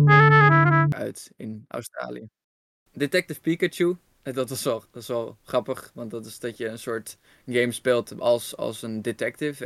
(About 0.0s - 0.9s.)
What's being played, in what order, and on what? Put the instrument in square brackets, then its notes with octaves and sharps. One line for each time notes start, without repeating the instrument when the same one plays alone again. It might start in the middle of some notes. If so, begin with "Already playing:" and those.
Already playing: [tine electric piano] D3
[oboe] G#4
A4
A4
G#4
E4
F4
E4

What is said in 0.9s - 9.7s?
uit in Australië. Detective Pikachu, eh, dat is wel, dat is wel grappig, want dat is dat je een soort game speelt als, als een detective.